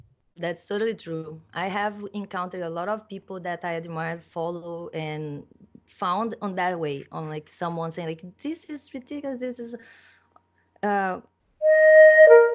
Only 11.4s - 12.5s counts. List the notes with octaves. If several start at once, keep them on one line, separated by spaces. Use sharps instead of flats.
D#5
A#4